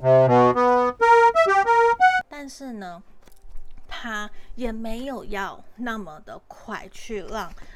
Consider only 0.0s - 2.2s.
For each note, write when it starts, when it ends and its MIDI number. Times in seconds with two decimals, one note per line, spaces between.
0.01 0.26 48
0.27 0.51 47
0.55 0.89 59
1.01 1.29 70
1.35 1.45 76
1.48 1.63 67
1.66 1.92 70
2.00 2.19 78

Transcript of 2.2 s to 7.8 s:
但是呢，他也没有要那么的快去让。